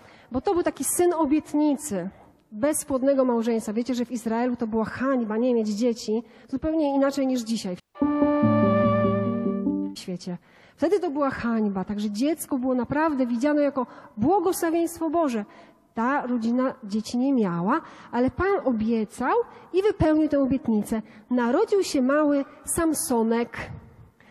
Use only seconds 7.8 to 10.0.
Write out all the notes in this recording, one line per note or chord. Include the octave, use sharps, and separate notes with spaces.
D4 D5
D4
A2
G3
A2
G3
A#3
G3
D4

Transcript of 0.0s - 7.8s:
bo to był taki syn obietnicy bezpłodnego małżeństwa. Wiecie, że w Izraelu to była hańba nie mieć dzieci, zupełnie inaczej niż dzisiaj w